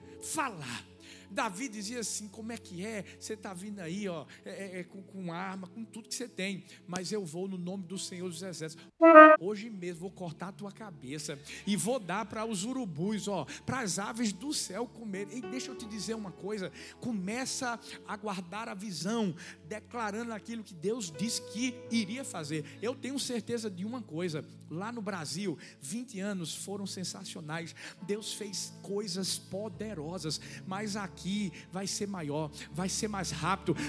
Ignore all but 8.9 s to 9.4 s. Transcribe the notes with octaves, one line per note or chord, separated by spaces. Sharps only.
E4
D#4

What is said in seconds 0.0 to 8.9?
Falar Davi dizia assim: como é que é? Você está vindo aí, ó, é, é, é, com, com, arma, com tudo que você tem, mas eu vou no nome do Senhor dos Exércitos.